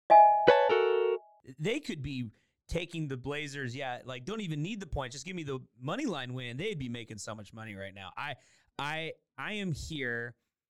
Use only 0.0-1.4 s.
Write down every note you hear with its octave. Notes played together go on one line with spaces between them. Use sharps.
D#5 E5 G#5
B4 C#5 A5
F#4 A4 A#4